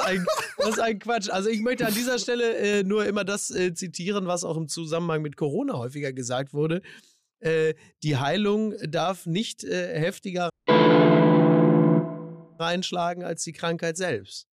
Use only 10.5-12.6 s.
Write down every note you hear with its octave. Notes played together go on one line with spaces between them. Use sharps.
D3 E3 F3 A3 E4 B4